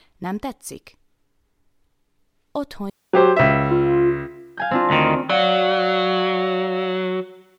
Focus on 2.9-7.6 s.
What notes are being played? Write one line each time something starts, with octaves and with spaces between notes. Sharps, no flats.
F#3 G4 C5
C#2 E5
F4
F5 G#5 G6
C4 D4 F4
D2 D#3
F#3 D5 F5 F#5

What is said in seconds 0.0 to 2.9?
Nem tetszik? Otthon